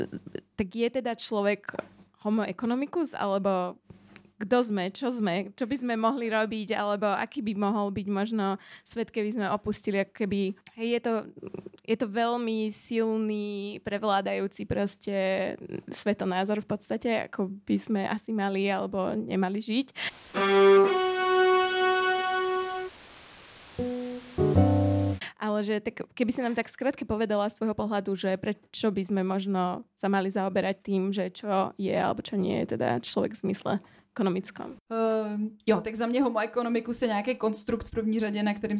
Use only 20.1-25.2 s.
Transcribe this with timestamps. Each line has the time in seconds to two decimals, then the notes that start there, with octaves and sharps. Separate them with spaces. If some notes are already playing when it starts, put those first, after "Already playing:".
20.35 G3
20.87 F#4
23.79 B3
24.38 D3 G#3 F#4
24.55 G2 C4 D4 F#5